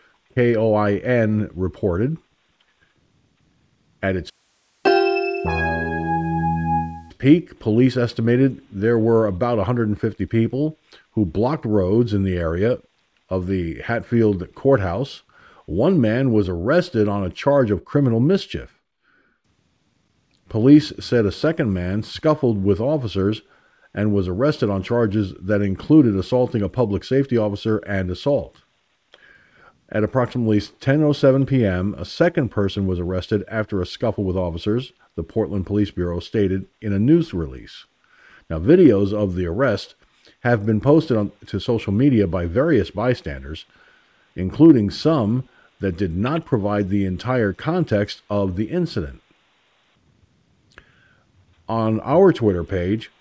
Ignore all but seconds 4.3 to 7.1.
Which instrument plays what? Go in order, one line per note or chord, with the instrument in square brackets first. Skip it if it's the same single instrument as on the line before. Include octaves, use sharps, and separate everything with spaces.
[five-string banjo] F4 G4 [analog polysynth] E7
[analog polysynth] E2 G#5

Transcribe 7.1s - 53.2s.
peak, police estimated there were about 150 people who blocked roads in the area of the Hatfield courthouse. One man was arrested on a charge of criminal mischief. Police said a second man scuffled with officers and was arrested on charges that included assaulting a public safety officer and assault. At approximately 10:07 p.m., a second person was arrested after a scuffle with officers, the Portland Police Bureau stated in a news release. Now, videos of the arrest have been posted on, to social media by various bystanders, including some that did not provide the entire context of the incident. On our Twitter page,